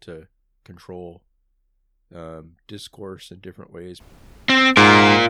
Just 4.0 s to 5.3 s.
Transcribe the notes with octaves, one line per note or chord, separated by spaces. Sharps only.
C4
G#2 F4 A#4